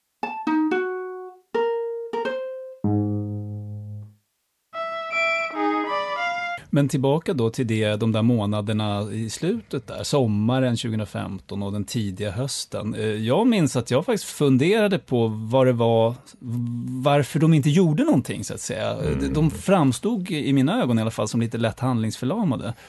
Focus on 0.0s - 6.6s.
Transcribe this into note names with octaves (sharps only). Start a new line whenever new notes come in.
A5
D#4
F#4
A#4
A#4
C5
G#2
E5
E5 D7
D#4 G#4
D5 B5
F5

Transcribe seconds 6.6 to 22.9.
Men tillbaka då till det, de där månaderna i slutet där, sommaren 2015 och den tidiga hösten. Eh, jag minns att jag faktiskt funderade på vad det var, varför de inte gjorde någonting så att säga. Mm. De framstod i mina ögon i alla fall som lite lätt handlingsförlamade.